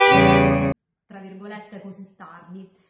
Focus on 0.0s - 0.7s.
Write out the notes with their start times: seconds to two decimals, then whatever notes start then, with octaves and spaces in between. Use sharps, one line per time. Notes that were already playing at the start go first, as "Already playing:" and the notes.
Already playing: G4 B4
0.09 E2 C#3 G3